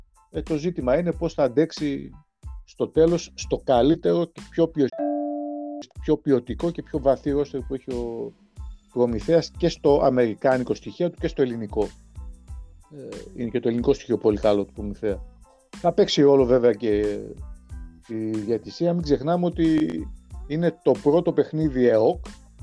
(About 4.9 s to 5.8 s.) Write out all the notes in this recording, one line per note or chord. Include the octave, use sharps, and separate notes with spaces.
E5
D4 D5 F5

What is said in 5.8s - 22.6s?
πιο ποιοτικό και πιο βαθύ ρόστερ που έχει ο Προμηθέας και στο αμερικάνικο στοιχείο του και στο ελληνικό. Ε, είναι και το ελληνικό στοιχείο πολύ καλό του Προμηθέα. Θα παίξει όλο βέβαια και η διατησία. Μην ξεχνάμε ότι είναι το πρώτο παιχνίδι ΕΟΚ